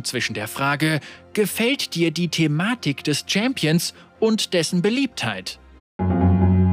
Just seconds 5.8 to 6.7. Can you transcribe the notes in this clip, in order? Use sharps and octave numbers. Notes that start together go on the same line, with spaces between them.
F#2
F2
F#2
F#2